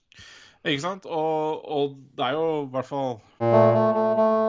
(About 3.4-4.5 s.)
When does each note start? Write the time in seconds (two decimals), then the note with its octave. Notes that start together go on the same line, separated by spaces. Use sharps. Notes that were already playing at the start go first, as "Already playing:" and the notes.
Already playing: A#2
3.52 A3
3.74 A3
3.95 A3
4.17 A3